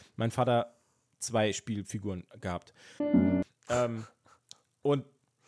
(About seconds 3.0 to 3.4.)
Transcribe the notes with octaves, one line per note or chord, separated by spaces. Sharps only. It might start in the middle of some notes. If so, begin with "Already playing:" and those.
Already playing: D4
F#2